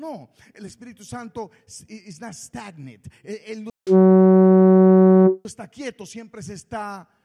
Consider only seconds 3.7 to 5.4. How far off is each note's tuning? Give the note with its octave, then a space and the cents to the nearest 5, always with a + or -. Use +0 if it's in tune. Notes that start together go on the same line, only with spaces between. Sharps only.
F#3 +25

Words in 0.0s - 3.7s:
no. El Espíritu Santo is stagnant. Él no